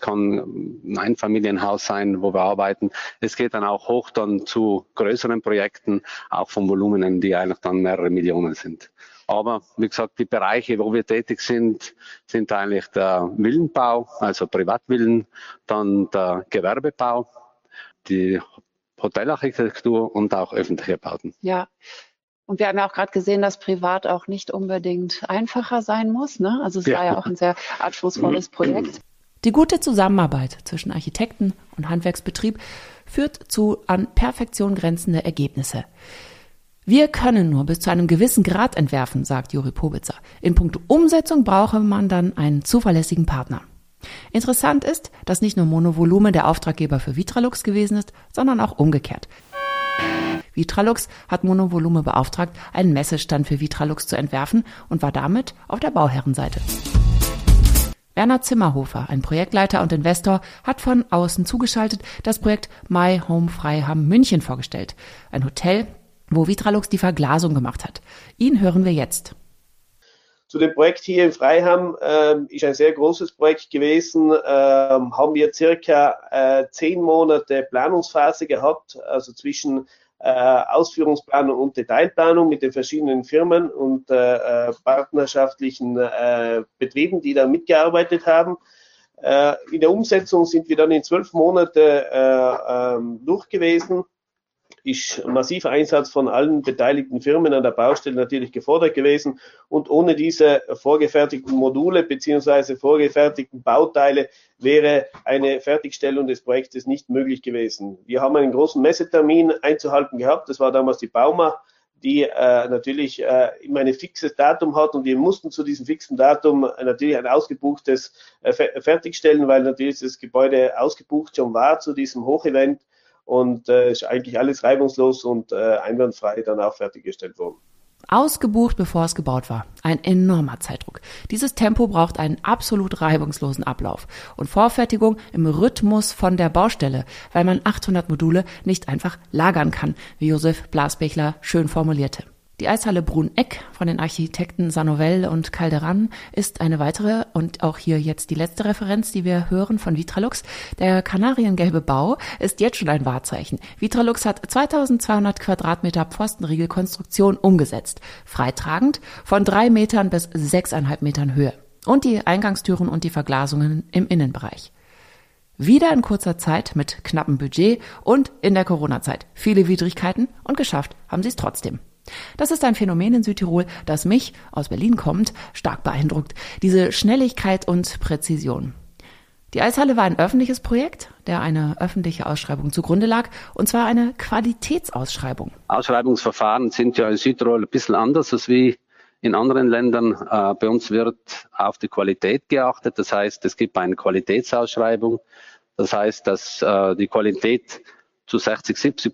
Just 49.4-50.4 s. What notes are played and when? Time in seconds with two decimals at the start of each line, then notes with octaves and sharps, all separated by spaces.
49.55 C#5 G5
49.99 E2 G2 E4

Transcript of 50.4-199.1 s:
Vitralux hat Monovolume beauftragt, einen Messestand für Vitralux zu entwerfen und war damit auf der Bauherrenseite. Werner Zimmerhofer, ein Projektleiter und Investor, hat von außen zugeschaltet das Projekt My Home Freiham München vorgestellt. Ein Hotel, wo Vitralux die Verglasung gemacht hat. Ihn hören wir jetzt zu dem Projekt hier in Freiham ähm, ist ein sehr großes Projekt gewesen. Ähm, haben wir circa äh, zehn Monate Planungsphase gehabt, also zwischen äh, Ausführungsplanung und Detailplanung mit den verschiedenen Firmen und äh, äh partnerschaftlichen äh, Betrieben, die da mitgearbeitet haben. Äh, in der Umsetzung sind wir dann in zwölf Monate ähm, durch gewesen ist massiver Einsatz von allen beteiligten Firmen an der Baustelle natürlich gefordert gewesen. Und ohne diese vorgefertigten Module beziehungsweise vorgefertigten Bauteile wäre eine Fertigstellung des Projektes nicht möglich gewesen. Wir haben einen großen Messetermin einzuhalten gehabt. Das war damals die Bauma die äh, natürlich äh, immer ein fixes Datum hat und wir mussten zu diesem fixen Datum natürlich ein ausgebuchtes äh, fertigstellen, weil natürlich das Gebäude ausgebucht schon war zu diesem Hochevent und äh, ist eigentlich alles reibungslos und äh, einwandfrei danach fertiggestellt worden. Ausgebucht, bevor es gebaut war. Ein enormer Zeitdruck. Dieses Tempo braucht einen absolut reibungslosen Ablauf und Vorfertigung im Rhythmus von der Baustelle, weil man 800 Module nicht einfach lagern kann, wie Josef Blasbechler schön formulierte. Die Eishalle Brunneck von den Architekten Sanovel und Calderan ist eine weitere und auch hier jetzt die letzte Referenz, die wir hören von Vitralux. Der kanariengelbe Bau ist jetzt schon ein Wahrzeichen. Vitralux hat 2200 Quadratmeter Pfostenriegelkonstruktion umgesetzt, freitragend von drei Metern bis sechseinhalb Metern Höhe und die Eingangstüren und die Verglasungen im Innenbereich. Wieder in kurzer Zeit mit knappem Budget und in der Corona-Zeit viele Widrigkeiten und geschafft haben sie es trotzdem. Das ist ein Phänomen in Südtirol, das mich, aus Berlin kommt, stark beeindruckt. Diese Schnelligkeit und Präzision. Die Eishalle war ein öffentliches Projekt, der eine öffentliche Ausschreibung zugrunde lag, und zwar eine Qualitätsausschreibung. Ausschreibungsverfahren sind ja in Südtirol ein bisschen anders als wie in anderen Ländern. Äh, bei uns wird auf die Qualität geachtet. Das heißt, es gibt eine Qualitätsausschreibung. Das heißt, dass äh, die Qualität zu 60, 70